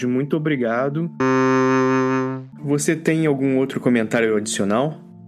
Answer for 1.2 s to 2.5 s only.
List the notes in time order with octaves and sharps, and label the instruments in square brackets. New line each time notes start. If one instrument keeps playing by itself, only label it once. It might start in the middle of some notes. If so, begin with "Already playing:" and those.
Already playing: [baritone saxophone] C3